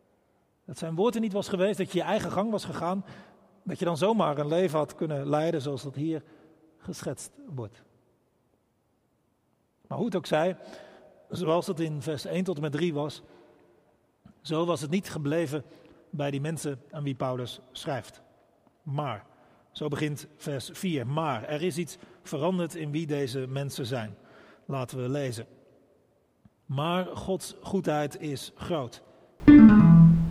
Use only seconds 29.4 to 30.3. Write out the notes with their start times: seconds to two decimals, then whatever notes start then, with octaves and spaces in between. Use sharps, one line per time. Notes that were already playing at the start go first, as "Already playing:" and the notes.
29.48 D4
29.58 A3
29.69 G#3
29.79 E3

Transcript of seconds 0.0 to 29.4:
dat zijn woord er niet was geweest, dat je je eigen gang was gegaan, dat je dan zomaar een leven had kunnen leiden zoals dat hier geschetst wordt. Maar hoe het ook zij, zoals het in vers 1 tot en met 3 was, zo was het niet gebleven bij die mensen aan wie Paulus schrijft. Maar, zo begint vers 4, maar er is iets veranderd in wie deze mensen zijn. Laten we lezen. Maar Gods goedheid is groot.